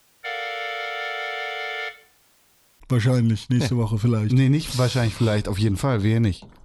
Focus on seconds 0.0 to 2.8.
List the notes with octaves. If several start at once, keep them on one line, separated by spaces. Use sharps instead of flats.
A4 A#4 D5 F5 F#5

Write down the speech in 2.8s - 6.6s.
Wahrscheinlich nächste Woche vielleicht. Nee, nicht wahrscheinlich vielleicht, auf jeden Fall, wir nicht.